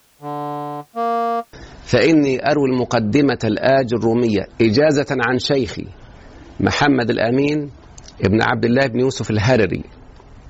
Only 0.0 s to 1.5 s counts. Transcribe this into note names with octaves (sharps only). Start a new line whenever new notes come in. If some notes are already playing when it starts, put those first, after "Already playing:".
D3
A#3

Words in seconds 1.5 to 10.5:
فإني أروي المقدمة الآج الرومية إجازة عن شيخي. محمد الأمين ابن عبد الله بن يوسف الهرري.